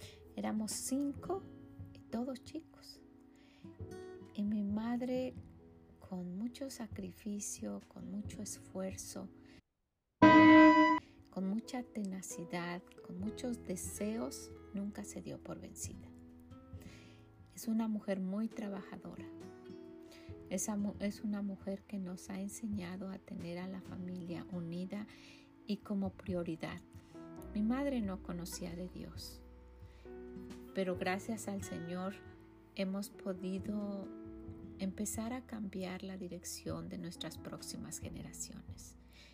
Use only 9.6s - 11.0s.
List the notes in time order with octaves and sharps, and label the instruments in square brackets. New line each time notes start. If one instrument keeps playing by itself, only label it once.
[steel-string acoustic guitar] D#4 [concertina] B5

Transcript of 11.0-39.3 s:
con mucha tenacidad, con muchos deseos, nunca se dio por vencida. Es una mujer muy trabajadora. Es, una mujer que nos ha enseñado a tener a la familia unida y como prioridad. Mi madre no conocía de Dios, pero gracias al Señor hemos podido empezar a cambiar la dirección de nuestras próximas generaciones.